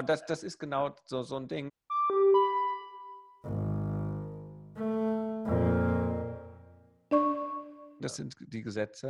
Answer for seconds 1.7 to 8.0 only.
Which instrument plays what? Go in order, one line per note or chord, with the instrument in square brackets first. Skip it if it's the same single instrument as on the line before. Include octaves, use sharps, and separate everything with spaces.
[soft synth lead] D6
G4
B5
[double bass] G#1
A3
F2 A#2
[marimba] D4 D5 C#6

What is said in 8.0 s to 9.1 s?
Das sind die Gesetze.